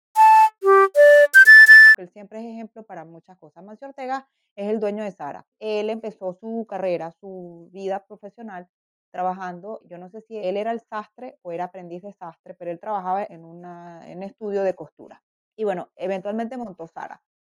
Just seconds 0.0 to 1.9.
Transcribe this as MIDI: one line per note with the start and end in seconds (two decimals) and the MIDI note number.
0.17 0.45 81
0.63 0.84 67
0.96 1.25 74
1.34 1.43 91
1.46 1.64 93
1.68 1.92 93